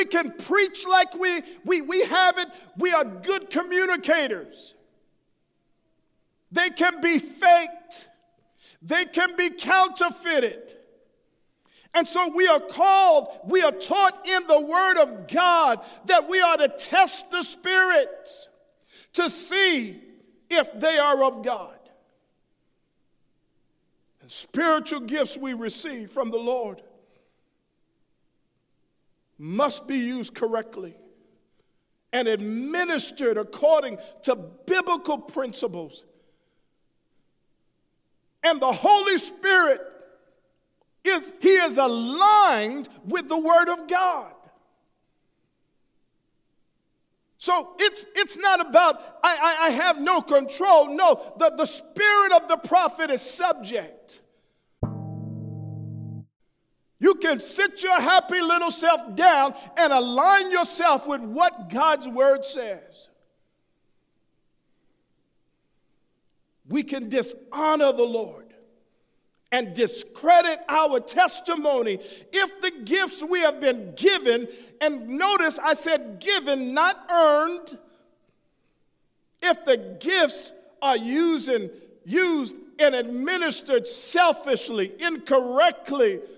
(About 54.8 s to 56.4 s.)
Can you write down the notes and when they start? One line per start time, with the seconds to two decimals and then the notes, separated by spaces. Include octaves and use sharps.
54.82 A2 D#3 G3 A3